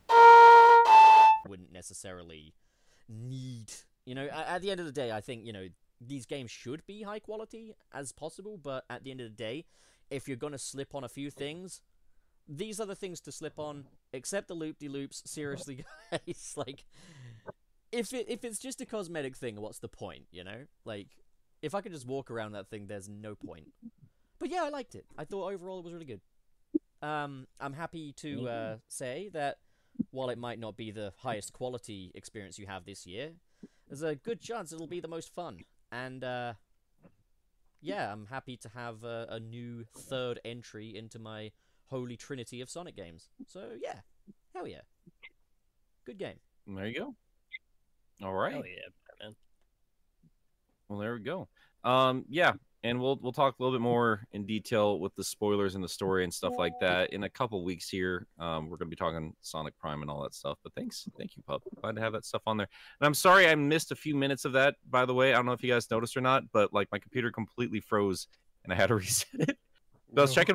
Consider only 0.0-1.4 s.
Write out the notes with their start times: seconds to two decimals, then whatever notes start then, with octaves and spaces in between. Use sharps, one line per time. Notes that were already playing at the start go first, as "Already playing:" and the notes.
0.13 A#4
0.88 A5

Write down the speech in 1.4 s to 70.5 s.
wouldn't necessarily need. You know, at, the end of the day, I think, you know, these games should be high quality as possible, but at the end of the day, if you're gonna slip on a few things, these are the things to slip on. Except the loop de loops. Seriously, guys, like if it if it's just a cosmetic thing, what's the point? You know, like if I could just walk around that thing, there's no point. But yeah, I liked it. I thought overall it was really good. Um, I'm happy to uh, say that while it might not be the highest quality experience you have this year, there's a good chance it'll be the most fun. And uh, yeah, I'm happy to have a, a new third entry into my holy trinity of Sonic games. So yeah, hell yeah, good game. There you go. All right. Hell yeah, Batman. Well, there we go. Um, yeah, and we'll we'll talk a little bit more in detail with the spoilers and the story and stuff like that in a couple weeks here. Um, we're gonna be talking Sonic Prime and all that stuff. But thanks, thank you, Pup. Glad to have that stuff on there. And I'm sorry I missed a few minutes of that. By the way, I don't know if you guys noticed or not, but like my computer completely froze and I had to reset it. I was checking